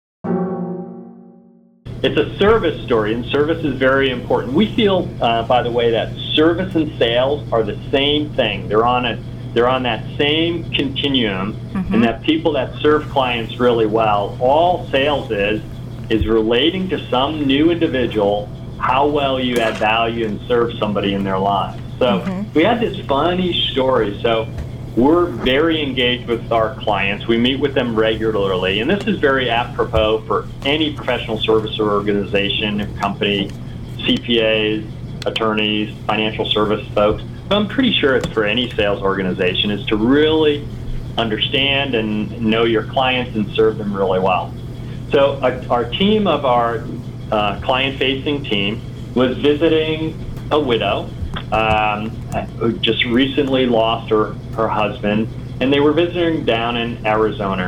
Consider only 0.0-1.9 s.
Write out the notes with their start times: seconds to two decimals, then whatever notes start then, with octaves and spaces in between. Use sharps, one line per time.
0.24 F3 F#3 A#3 G4